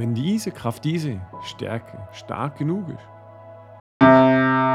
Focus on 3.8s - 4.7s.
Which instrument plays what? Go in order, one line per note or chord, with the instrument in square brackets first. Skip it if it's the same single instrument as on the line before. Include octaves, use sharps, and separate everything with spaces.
[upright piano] C3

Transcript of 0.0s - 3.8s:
wenn diese Kraft, diese Stärke stark genug ist,